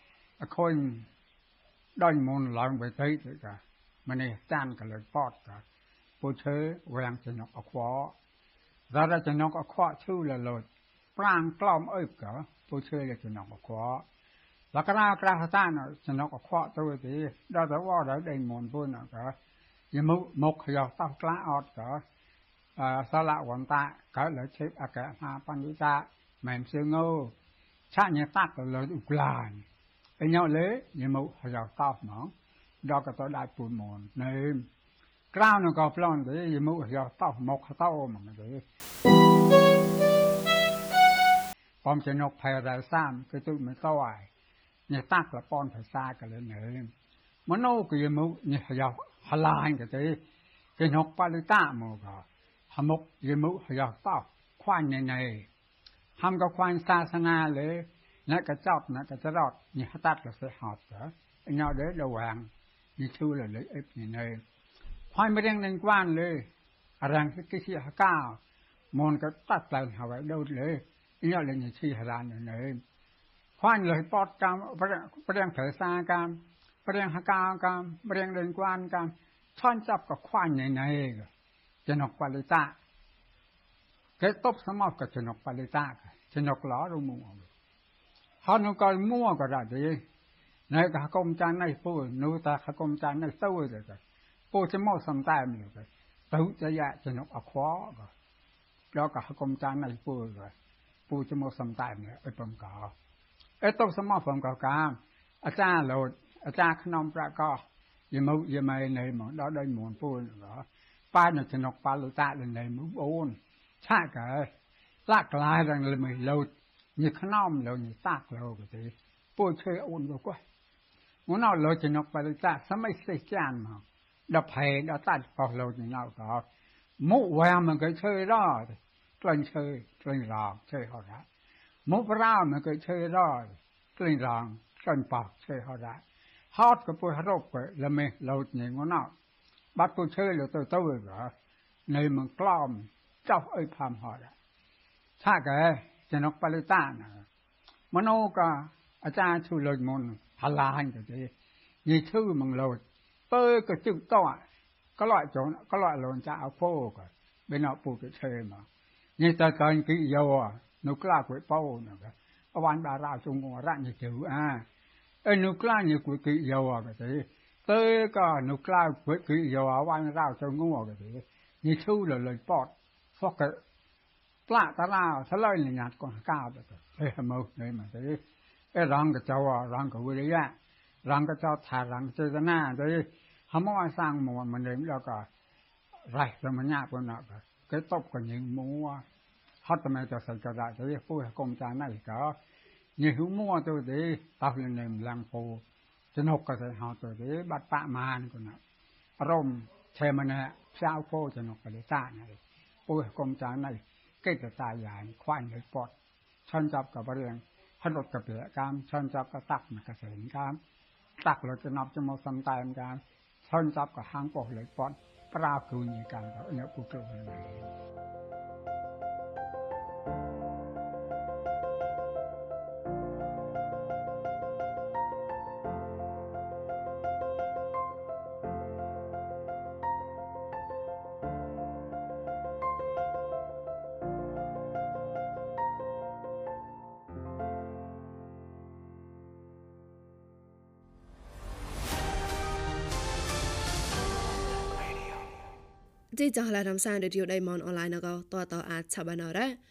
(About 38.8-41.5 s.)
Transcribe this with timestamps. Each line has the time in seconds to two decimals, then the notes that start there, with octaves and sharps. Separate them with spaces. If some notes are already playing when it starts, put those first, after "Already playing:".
39.05 E3 G3 B3 B5
39.52 C#5
40.00 D5
40.46 E5
40.93 F#5